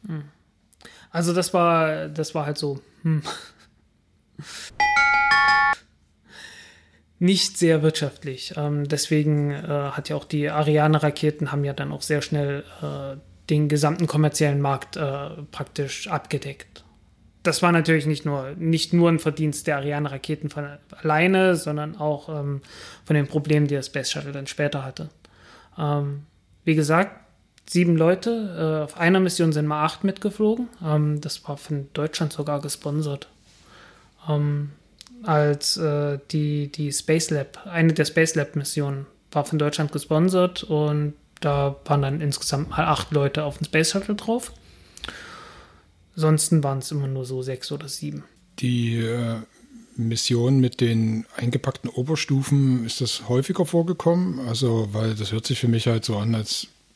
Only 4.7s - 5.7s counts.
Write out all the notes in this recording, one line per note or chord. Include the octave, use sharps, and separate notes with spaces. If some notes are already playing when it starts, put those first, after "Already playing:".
G#5 B6
F6 C#7
G#5
C#6 A6
G#5 A6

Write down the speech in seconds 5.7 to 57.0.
Nicht sehr wirtschaftlich. Ähm, deswegen äh, hat ja auch die Ariane-Raketen haben ja dann auch sehr schnell äh, den gesamten kommerziellen Markt äh, praktisch abgedeckt. Das war natürlich nicht nur, nicht nur ein Verdienst der Ariane-Raketen alleine, sondern auch ähm, von den Problemen, die das Space Shuttle dann später hatte. Ähm, wie gesagt, sieben Leute. Äh, auf einer Mission sind mal acht mitgeflogen. Ähm, das war von Deutschland sogar gesponsert. Ähm, als äh, die, die Space Lab, eine der Space Lab Missionen war von Deutschland gesponsert und da waren dann insgesamt mal acht Leute auf dem Space Shuttle drauf. Ansonsten waren es immer nur so sechs oder sieben. Die äh, Mission mit den eingepackten Oberstufen, ist das häufiger vorgekommen? Also, weil das hört sich für mich halt so an, als